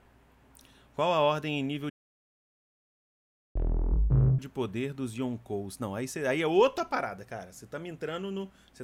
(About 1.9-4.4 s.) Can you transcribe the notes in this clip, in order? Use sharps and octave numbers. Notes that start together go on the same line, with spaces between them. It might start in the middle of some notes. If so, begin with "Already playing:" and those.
E1
G#1
A1 C3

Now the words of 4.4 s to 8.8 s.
de poder dos Yonkous? Não, aí, cê, aí é outra parada, cara. Você tá me entrando no. Você